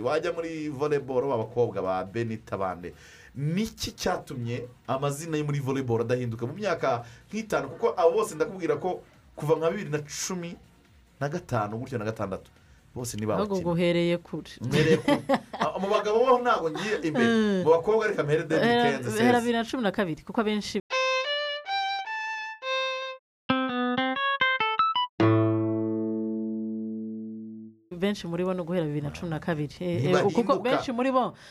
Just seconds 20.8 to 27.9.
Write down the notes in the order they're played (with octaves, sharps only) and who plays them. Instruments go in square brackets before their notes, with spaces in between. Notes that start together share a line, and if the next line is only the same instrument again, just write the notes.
[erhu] C5
D5
G5
A5
C5
[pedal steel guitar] C4
B3
C4
C#5
C5
A4
E6
B5
[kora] A2 A3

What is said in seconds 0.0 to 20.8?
Wajya muri volleyball b'abakobwa ba benita bande. Niki cyatumye amazina yo muri volleyball adahinduka mu myaka nk'itanu? Kuko abo bose ndakubwira ko kuva nka bibiri na cumi na gatanu gutyo na gatandatu. Bose ni ahubwo guhereye kure. Mbereye ku Ah, mu bagabo bo ntabwo ngiye imbere. Mu bakobwa reka mpere debi kenze guhera sezi bibiri na cumi na kabiri kuko abenshi